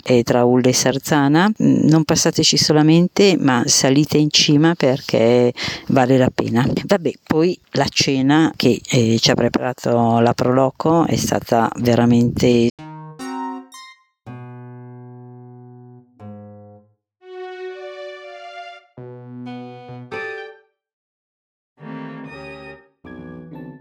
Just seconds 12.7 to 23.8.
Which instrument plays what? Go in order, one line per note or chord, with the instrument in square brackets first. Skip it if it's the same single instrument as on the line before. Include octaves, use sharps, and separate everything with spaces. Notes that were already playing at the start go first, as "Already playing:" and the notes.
[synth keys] D#3
C4 F#4 A#5
C6 A#6
[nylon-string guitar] B2
G#2
[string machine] F#4
D5
F5
[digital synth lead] B2
[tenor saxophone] B3
[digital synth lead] B2
[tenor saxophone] G4 [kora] A4 D5 [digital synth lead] D#6
[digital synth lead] G5
[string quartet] D#3 E3 G3 A3 A#3 C4
D2 C#4 G4 A#4 D#6
[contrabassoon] B1 [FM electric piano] F2 D6 G#6
[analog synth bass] E3
[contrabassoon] B1 [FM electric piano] D3 C4 A5